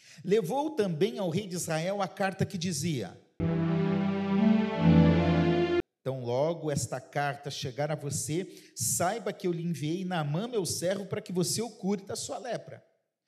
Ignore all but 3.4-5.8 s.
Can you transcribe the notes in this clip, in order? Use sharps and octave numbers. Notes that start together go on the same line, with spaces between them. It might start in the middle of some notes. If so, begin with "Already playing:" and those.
Already playing: G2 E3
G3
G3
A3
F2 E3 D4
F4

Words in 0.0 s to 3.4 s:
Levou também ao rei de Israel a carta que dizia: